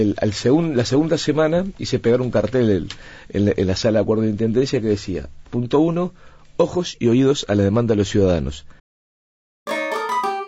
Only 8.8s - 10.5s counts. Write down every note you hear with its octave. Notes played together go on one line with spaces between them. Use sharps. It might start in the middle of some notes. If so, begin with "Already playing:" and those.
D#4 C#5 D5
A4 A#4 D#6
B5 D#6
G4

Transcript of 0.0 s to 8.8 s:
el- segun- la segunda semana hice pegar un cartel en, en la sala de acuerdo de intendencia que decía, punto uno, ojos y oídos a la demanda de los ciudadanos.